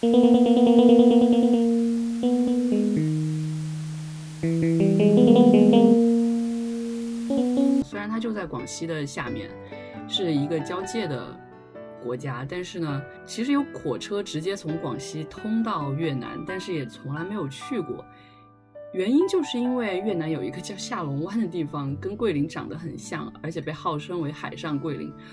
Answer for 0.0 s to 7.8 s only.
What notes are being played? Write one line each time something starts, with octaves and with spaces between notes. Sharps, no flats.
A#3
B3
A#3
B3
A#3
B3
A#3
B3
A#3
B3
A#3
B3
A#3
B3
A#3
B3
B3
G#3
D#3
E3
E3
G3
G#3
B3
A#3
B3
G#3
A#3
C#4
B3
C#4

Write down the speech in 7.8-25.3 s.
虽然它就在广西的下面，是一个交界的国家，但是呢，其实有火车直接从广西通到越南，但是也从来没有去过。原因就是因为越南有一个叫下龙湾的地方，跟桂林长得很像，而且被号称为海上桂林，